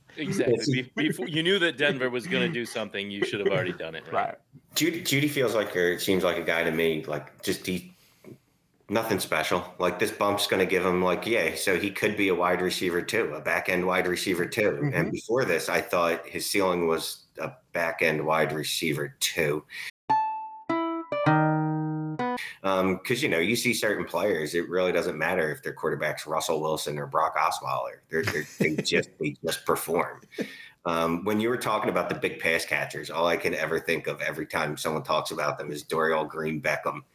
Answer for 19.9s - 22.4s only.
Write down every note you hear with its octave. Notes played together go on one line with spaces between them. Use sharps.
A5
E4
D5
D#3
B3